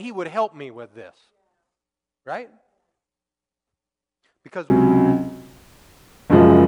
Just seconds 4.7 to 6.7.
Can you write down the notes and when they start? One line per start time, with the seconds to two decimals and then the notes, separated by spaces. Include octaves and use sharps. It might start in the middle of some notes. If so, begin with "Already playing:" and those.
Already playing: C#2 C3 F#3 C#4
6.30 F#1 F#2 F3 G#3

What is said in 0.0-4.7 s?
He would help me with this. Right? Because